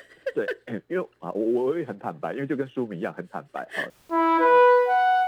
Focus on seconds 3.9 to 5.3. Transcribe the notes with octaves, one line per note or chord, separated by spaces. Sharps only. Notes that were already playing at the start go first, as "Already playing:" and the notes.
E4
B4
F#5